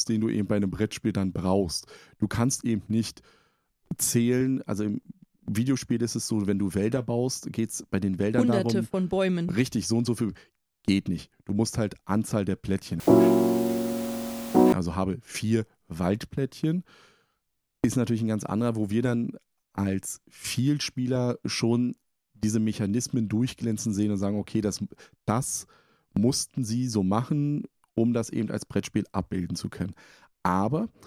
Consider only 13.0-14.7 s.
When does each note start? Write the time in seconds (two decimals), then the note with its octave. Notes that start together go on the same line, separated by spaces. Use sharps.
13.07 A#2 F#3 C#4 E4
14.54 F#3 B3 D#4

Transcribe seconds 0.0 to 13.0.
den du eben bei einem Brettspiel dann brauchst. Du kannst eben nicht zählen, also im Videospiel ist es so, wenn du Wälder baust, geht's bei den Wäldern Hunderte darum, von Bäumen. richtig, so und so viel geht nicht. Du musst halt Anzahl der Plättchen,